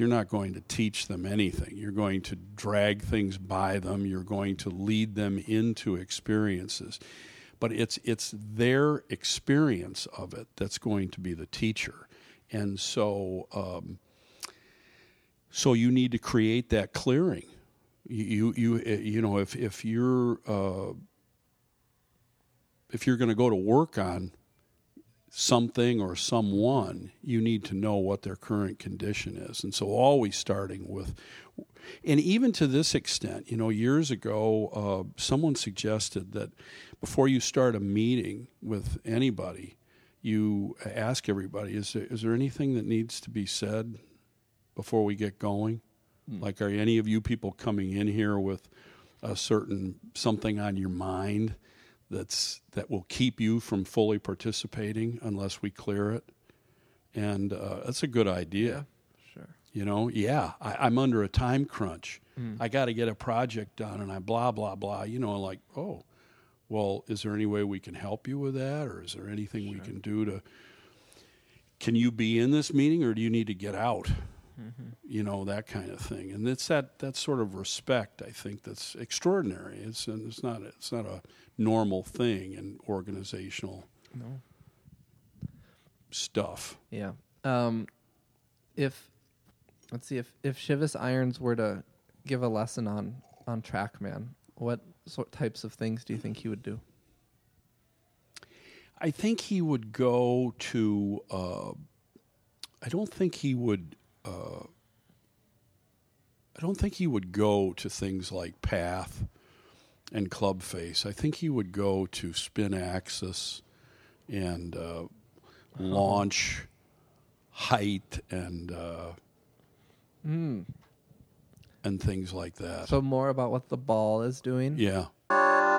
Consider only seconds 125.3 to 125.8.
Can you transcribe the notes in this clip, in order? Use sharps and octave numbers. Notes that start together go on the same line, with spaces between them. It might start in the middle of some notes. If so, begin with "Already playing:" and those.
Already playing: G3 D4 F4 C#5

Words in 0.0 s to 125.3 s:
You're not going to teach them anything. You're going to drag things by them. You're going to lead them into experiences. But it's it's their experience of it that's going to be the teacher. And so um, so you need to create that clearing. You you you, you know if if you're uh, if you're going to go to work on something or someone, you need to know what their current condition is. And so always starting with and even to this extent, you know, years ago, uh, someone suggested that before you start a meeting with anybody, you ask everybody, is there, is there anything that needs to be said before we get going? Like, are any of you people coming in here with a certain something on your mind that's that will keep you from fully participating unless we clear it? And uh, that's a good idea. sure. You know, yeah, I, I'm under a time crunch. I got to get a project done, and I blah blah blah. You know, like, oh, well, is there any way we can help you with that, or is there anything we can do to? Can you be in this meeting, or do you need to get out? You know that kind of thing, and it's that that sort of respect. I think that's extraordinary. It's and it's not it's not a normal thing in organizational No. stuff. Yeah. Um, if let's see if if Shivas Irons were to give a lesson on on TrackMan, what sort types of things do you think he would do? I think he would go to. Uh, I don't think he would. Uh, I don't think he would go to things like path and club face. I think he would go to spin axis and uh, launch height and uh, and things like that. So more about what the ball is doing yeah,